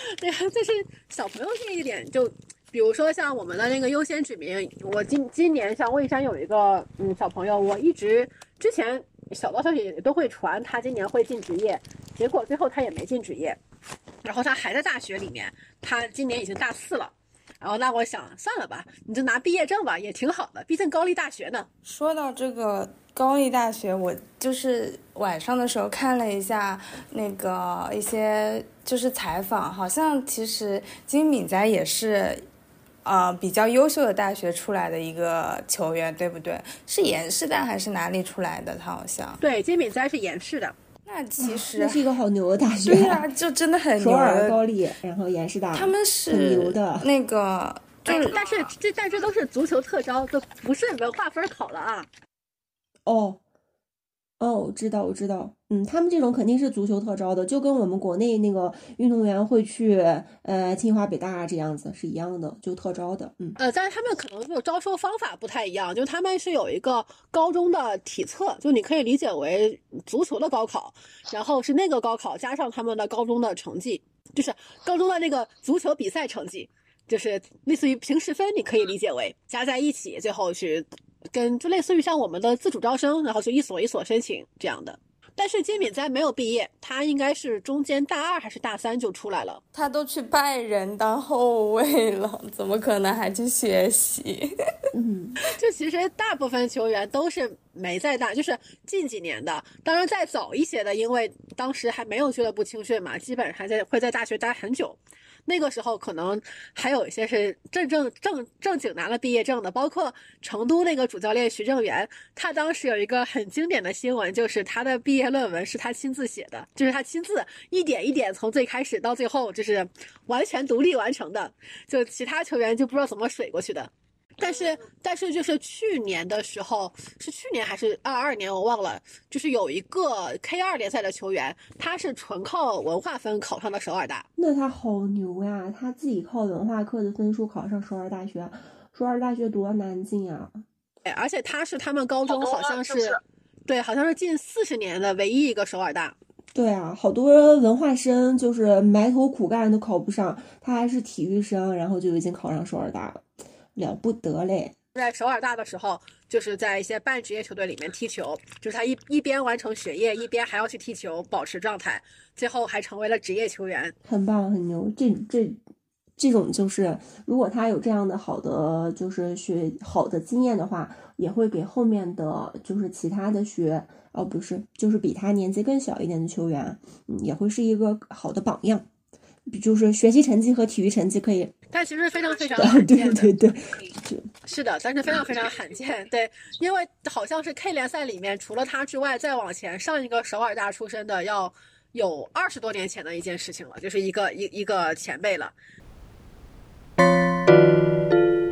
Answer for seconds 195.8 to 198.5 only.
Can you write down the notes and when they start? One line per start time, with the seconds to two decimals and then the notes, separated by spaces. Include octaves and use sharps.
196.98 F3 C4 C#5 C6 A6 B6
197.47 D#3 F3 F4 F#4 B4 D5
198.11 F4 A4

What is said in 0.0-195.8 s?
对呀，就是小朋友这一点，就比如说像我们的那个优先指名，我今今年像魏山有一个嗯小朋友，我一直之前小道消息都会传他今年会进职业，结果最后他也没进职业，然后他还在大学里面，他今年已经大四了。然后那我想算了吧，你就拿毕业证吧，也挺好的，毕竟高丽大学呢。说到这个高丽大学，我就是晚上的时候看了一下那个一些就是采访，好像其实金敏哉也是，呃，比较优秀的大学出来的一个球员，对不对？是延世的还是哪里出来的？他好像对，金敏哉是延世的。那其实那是一个好牛的大学，对呀，就真的很 牛。首尔高丽，然后延世大，他们是很牛的。那个， 就是但是这但这都是足球特招，都不是文化分考了啊。哦。哦，我知道，我知道，嗯，他们这种肯定是足球特招的，就跟我们国内那个运动员会去呃清华北大这样子是一样的，就特招的，嗯，呃，但是他们可能就招收方法不太一样，就他们是有一个高中的体测，就你可以理解为足球的高考，然后是那个高考加上他们的高中的成绩，就是高中的那个足球比赛成绩，就是类似于平时分，你可以理解为加在一起，最后去。跟就类似于像我们的自主招生，然后就一所一所申请这样的。但是金敏哉没有毕业，他应该是中间大二还是大三就出来了。他都去拜仁当后卫了，怎么可能还去学习？嗯，就其实大部分球员都是没在大，就是近几年的。当然再早一些的，因为当时还没有俱乐部青训嘛，基本还在会在大学待很久。那个时候可能还有一些是正正正正经拿了毕业证的，包括成都那个主教练徐正源，他当时有一个很经典的新闻，就是他的毕业论文是他亲自写的，就是他亲自一点一点从最开始到最后，就是完全独立完成的，就其他球员就不知道怎么水过去的。但是，但是就是去年的时候，是去年还是二二年，我忘了。就是有一个 K 二联赛的球员，他是纯靠文化分考上的首尔大。那他好牛呀！他自己靠文化课的分数考上首尔大学，首尔大学多难进啊！哎，而且他是他们高中好像是，对，好像是近四十年的唯一一个首尔大。对啊，好多文化生就是埋头苦干都考不上，他还是体育生，然后就已经考上首尔大了。了不得嘞！在首尔大的时候，就是在一些半职业球队里面踢球，就是他一一边完成学业，一边还要去踢球，保持状态，最后还成为了职业球员，很棒，很牛。这这这种就是，如果他有这样的好的就是学好的经验的话，也会给后面的就是其他的学哦，不是，就是比他年纪更小一点的球员，嗯，也会是一个好的榜样。就是学习成绩和体育成绩可以，但其实非常非常 罕见对对对，是的，但是非常非常罕见。对，因为好像是 K 联赛里面除了他之外，再往前上一个首尔大出身的要 有二十多年前的一件事情了，就是一个一一个前辈了，